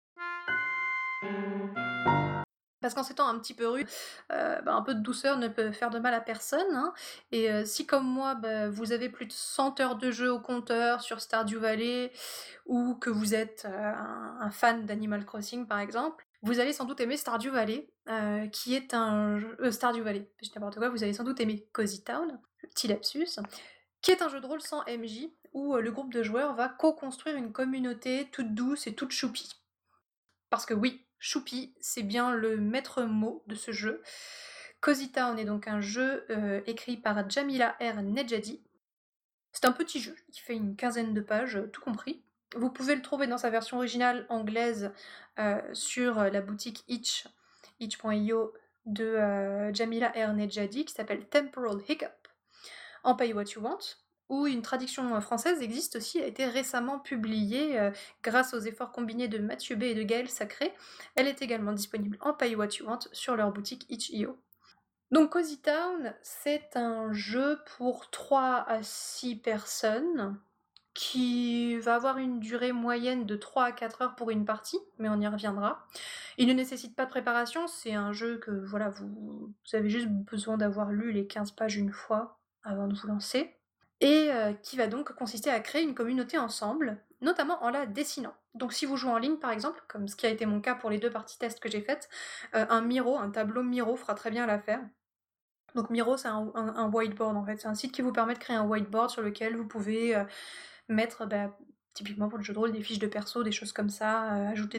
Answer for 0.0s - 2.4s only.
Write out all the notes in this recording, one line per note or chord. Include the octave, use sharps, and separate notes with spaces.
F4
C6 F#6
G3 G#3
B2 F5
G1 A#5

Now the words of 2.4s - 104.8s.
Parce qu'en ces temps un petit peu rude, bah, un peu de douceur ne peut faire de mal à personne. Hein. Et si comme moi, bah, vous avez plus de 100 heures de jeu au compteur sur Stardew Valley, ou que vous êtes un, fan d'Animal Crossing par exemple, vous allez sans doute aimer Stardew Valley, qui est un jeu... Stardew Valley, je n'importe quoi, vous allez sans doute aimer Cozy Town, petit lapsus, qui est un jeu de rôle sans MJ, où euh, le groupe de joueurs va co-construire une communauté toute douce et toute choupie. Parce que oui, choupi, c'est bien le maître mot de ce jeu. Cozy Town est donc un jeu euh, écrit par Jamila R. Nejadi. C'est un petit jeu qui fait une quinzaine de pages, euh, tout compris. Vous pouvez le trouver dans sa version originale anglaise sur la boutique Itch, itch.io de Jamila R. Nejadi qui s'appelle Temporal Hiccup en Pay What You Want, où une traduction française existe aussi, a été récemment publiée euh, grâce aux efforts combinés de Mathieu B et de Gaël Sacré. Elle est également disponible en Pay What You Want sur leur boutique itch.io. Donc Cozy Town, c'est un jeu pour 3 à 6 personnes qui va avoir une durée moyenne de 3 à 4 heures pour une partie, mais on y reviendra. Il ne nécessite pas de préparation, c'est un jeu que voilà, vous, vous avez juste besoin d'avoir lu les 15 pages une fois avant de vous lancer, et euh, qui va donc consister à créer une communauté ensemble, notamment en la dessinant. Donc si vous jouez en ligne par exemple, comme ce qui a été mon cas pour les deux parties tests que j'ai faites, euh, un Miro, un tableau Miro fera très bien l'affaire. Donc Miro c'est un, whiteboard en fait, c'est un site qui vous permet de créer un whiteboard sur lequel vous pouvez euh, mettre bah, typiquement pour le jeu de rôle des fiches de perso, des choses comme ça, ajouter